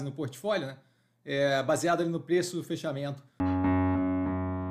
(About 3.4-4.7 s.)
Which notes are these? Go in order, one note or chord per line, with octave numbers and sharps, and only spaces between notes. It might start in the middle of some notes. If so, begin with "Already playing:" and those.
Already playing: F#2
F#2
F#2
F#2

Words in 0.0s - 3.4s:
no portfólio, né? É, baseado ali no preço do fechamento